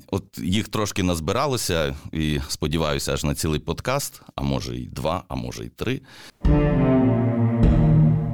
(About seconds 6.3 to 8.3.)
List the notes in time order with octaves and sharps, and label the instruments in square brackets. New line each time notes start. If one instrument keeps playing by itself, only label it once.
[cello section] D3 [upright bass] F3
[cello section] C3
A#2
[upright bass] D#3